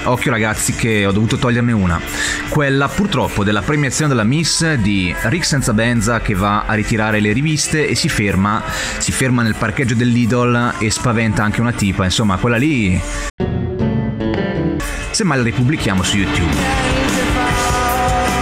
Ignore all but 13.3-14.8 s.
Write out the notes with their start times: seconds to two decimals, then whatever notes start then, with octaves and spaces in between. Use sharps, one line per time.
13.40 F#1 E2 A#2 F#3
13.79 C2 A2 C#3 A3
14.20 F1 A2
14.35 F3 G3
14.55 D#2 D3 E3